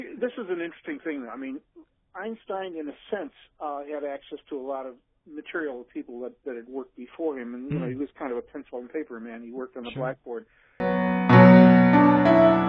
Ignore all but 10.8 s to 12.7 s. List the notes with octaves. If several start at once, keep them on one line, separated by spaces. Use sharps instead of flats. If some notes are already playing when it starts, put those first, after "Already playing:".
Already playing: F#3 B3
B2 F#3
D4
E4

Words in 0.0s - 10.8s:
this is an interesting thing. I mean, Einstein, in a sense, uh, had access to a lot of material of people that, that had worked before him, and you know, Hmm. he was kind of a pencil and paper man. He worked on the Sure. blackboard.